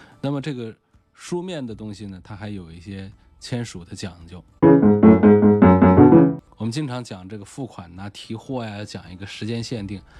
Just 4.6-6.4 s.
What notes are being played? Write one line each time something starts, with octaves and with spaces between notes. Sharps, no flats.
C#3 E3
G#2
F#2 A2
G#2
G#2
F#2
F#2
B2 D3
C#3 E3